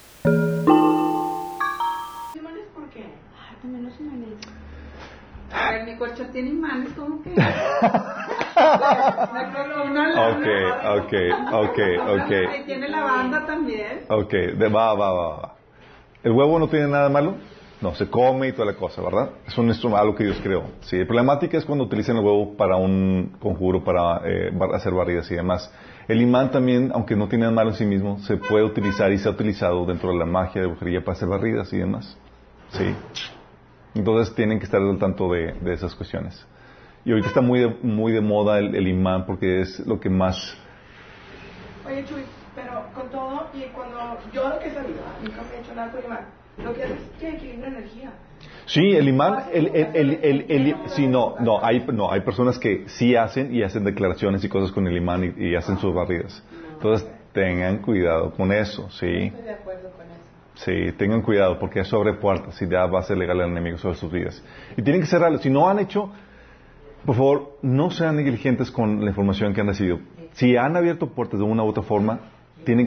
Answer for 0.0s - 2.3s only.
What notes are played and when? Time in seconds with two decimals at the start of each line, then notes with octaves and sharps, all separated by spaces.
0.25 E3 G#4
0.67 D#4 F4 G5 A5
1.60 C#6 D6 G#6
1.80 A#5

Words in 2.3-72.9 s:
imanes por qué? Ah, también los imanes. A ver, mi colchón tiene imanes, ¿cómo que? La columna, la- Ok, ok, ok, ok. Y tiene la banda también. Ok, de, va, va, va, va. ¿El huevo no tiene nada malo? No, se come y toda la cosa, ¿verdad? Es un instrumento, algo que Dios creó. Sí, la problemática es cuando utilizan el huevo para un conjuro, para eh, hacer barridas y demás. El imán también, aunque no tiene nada malo en sí mismo, se puede utilizar y se ha utilizado dentro de la magia de brujería para hacer barridas y demás. Sí. Entonces tienen que estar al tanto de, de esas cuestiones. Y ahorita está muy de, muy de moda el, el imán porque es lo que más... Oye, Chuy, pero con todo, y cuando yo lo que he sabido, ¿ah? nunca me he hecho nada con imán, lo que hace es que equilibra energía. Sí, el imán, el, el, el, el, el- sí, no, no, hay, no, hay personas que sí hacen y hacen declaraciones y cosas con el imán y, y hacen sus barridas. Entonces, tengan cuidado con eso, sí. Estoy de acuerdo con eso. Sí, tengan cuidado porque puertas y ya va a ser legal el enemigo sobre sus vidas. Y tienen que cerrarlo. Si no han hecho, por favor, no sean negligentes con la información que han recibido. Si han abierto puertas de una u otra forma, tienen